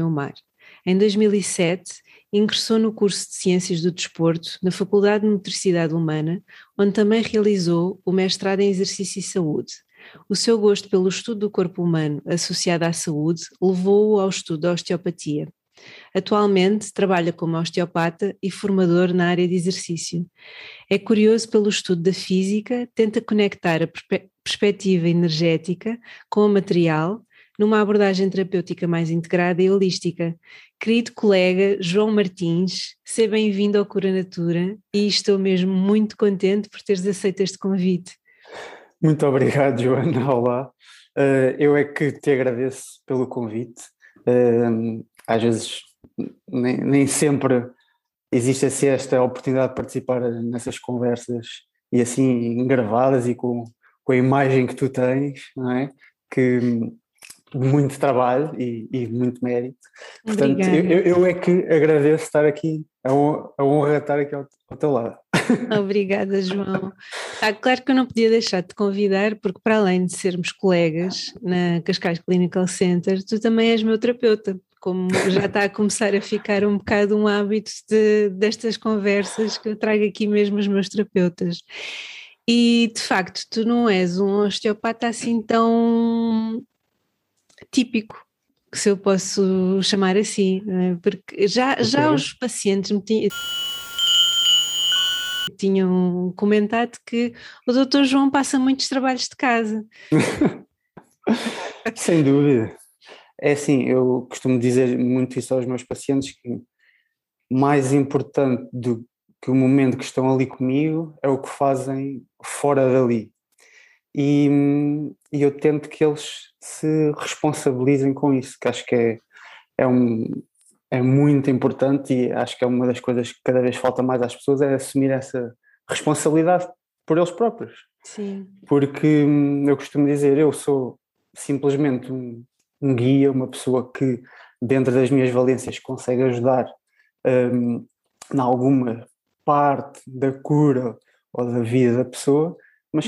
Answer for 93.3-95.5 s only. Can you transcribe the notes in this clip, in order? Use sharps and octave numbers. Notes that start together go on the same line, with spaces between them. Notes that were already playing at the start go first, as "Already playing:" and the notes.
Already playing: C#6 F6 F#7
G7
F#7
G7
G7
F#7
C#6 F#6